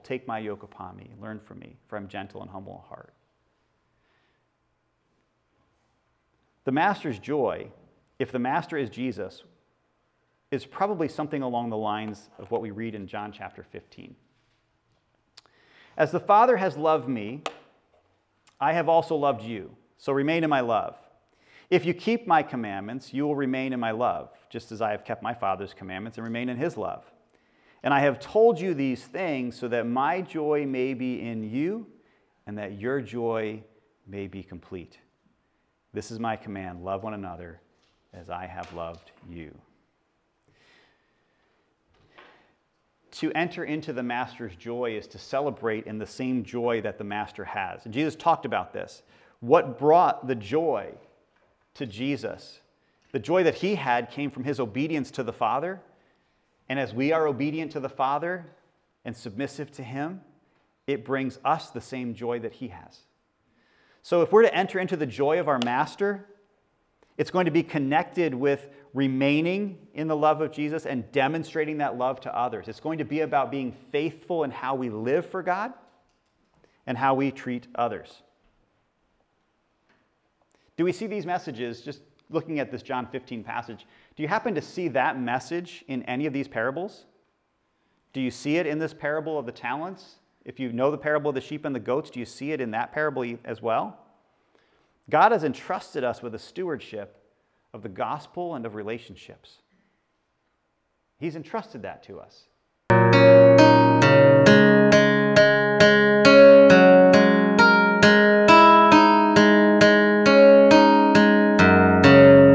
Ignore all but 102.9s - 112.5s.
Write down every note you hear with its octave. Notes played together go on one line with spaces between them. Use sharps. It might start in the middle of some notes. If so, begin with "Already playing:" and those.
Already playing: A#2 F#3
C#4
D#4
C#3
G#3
G#3
G#3
G#3
C#4
F#3
G#3
A#4
G#3
E4
D#4
G#3
G#3
C#4
D#4
G#3
F#2
C#3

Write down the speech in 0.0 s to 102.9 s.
Take my yoke upon me, learn from me, for I'm gentle and humble in heart. The master's joy, if the master is Jesus, is probably something along the lines of what we read in John chapter 15. As the Father has loved me, I have also loved you, so remain in my love. If you keep my commandments, you will remain in my love, just as I have kept my Father's commandments and remain in his love. And I have told you these things so that my joy may be in you and that your joy may be complete. This is my command love one another as I have loved you. To enter into the Master's joy is to celebrate in the same joy that the Master has. Jesus talked about this. What brought the joy to Jesus? The joy that he had came from his obedience to the Father. And as we are obedient to the Father and submissive to him, it brings us the same joy that he has. So if we're to enter into the joy of our Master, it's going to be connected with remaining in the love of Jesus and demonstrating that love to others. It's going to be about being faithful in how we live for God and how we treat others. Do we see these messages, just looking at this John 15 passage, do you happen to see that message in any of these parables? Do you see it in this parable of the talents? If you know the parable of the sheep and the goats, do you see it in that parable as well? God has entrusted us with a stewardship of the gospel and of relationships. He's entrusted that to us.